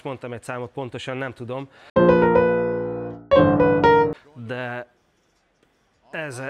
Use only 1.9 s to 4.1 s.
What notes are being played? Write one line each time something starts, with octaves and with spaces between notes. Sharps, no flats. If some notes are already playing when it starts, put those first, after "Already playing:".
A#1 A#2 F3 C5
B4
A#4
B4
C#5
A1 G2 D3 C5
B4
A#4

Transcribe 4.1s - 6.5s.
de ez,